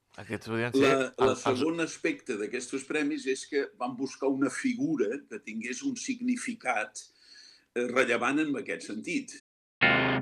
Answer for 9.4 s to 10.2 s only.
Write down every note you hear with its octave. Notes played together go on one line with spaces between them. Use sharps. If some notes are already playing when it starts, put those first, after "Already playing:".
D#2 C3 G#3 F4 F#4